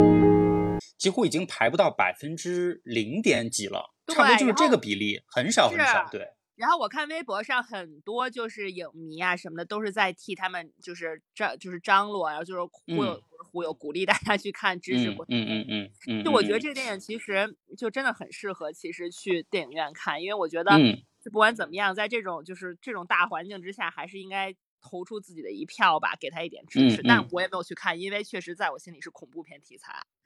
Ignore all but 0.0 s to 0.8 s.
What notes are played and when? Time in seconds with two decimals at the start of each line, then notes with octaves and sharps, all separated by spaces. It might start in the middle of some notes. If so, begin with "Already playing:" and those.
Already playing: G#2 F3 A#3 D#4 G#4
0.22 G#4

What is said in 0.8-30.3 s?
几乎已经排不到百分之零点几了，差不多就是这个比例，很少很少。对。然后我看微博上很多就是影迷啊什么的，都是在替他们就是张就是张罗，然后就是忽悠忽悠，鼓励大家去看支持国嗯嗯嗯嗯。就我觉得这个电影其实就真的很适合，其实去电影院看，因为我觉得就不管怎么样，在这种就是这种大环境之下，还是应该。投出自己的一票吧，给他一点支持。但我也没有去看，因为确实在我心里是恐怖片题材，